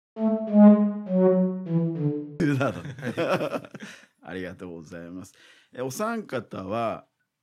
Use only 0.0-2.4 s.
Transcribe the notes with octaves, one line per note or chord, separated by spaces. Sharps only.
A3
G#3
F#3
E3
D3